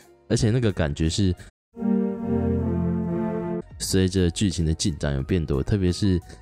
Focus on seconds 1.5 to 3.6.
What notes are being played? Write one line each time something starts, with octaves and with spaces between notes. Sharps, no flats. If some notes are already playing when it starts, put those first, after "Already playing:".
G3 A#3
F2 C3 G3 A#3
F3 A3
F3 A3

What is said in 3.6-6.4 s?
随着剧情的进展有变多，特别是